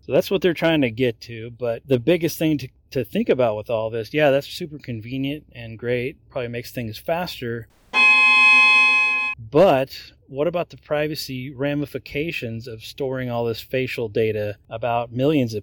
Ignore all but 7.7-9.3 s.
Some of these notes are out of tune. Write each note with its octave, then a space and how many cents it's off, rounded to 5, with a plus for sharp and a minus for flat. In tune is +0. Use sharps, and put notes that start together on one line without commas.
G#5 +30 C6 +0